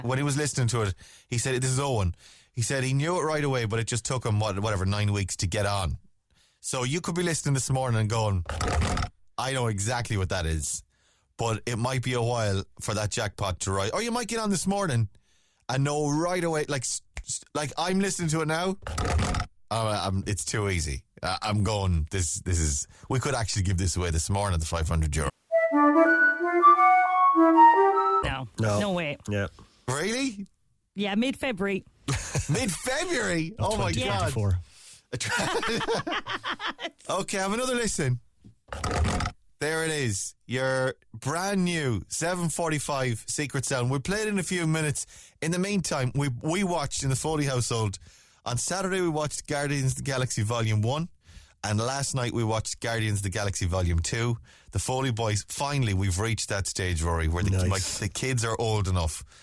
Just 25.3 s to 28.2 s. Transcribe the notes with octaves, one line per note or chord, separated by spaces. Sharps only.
E5
D4
E4
F#6
F4
D6
F#5
C#6
E4
A#5
G4
E6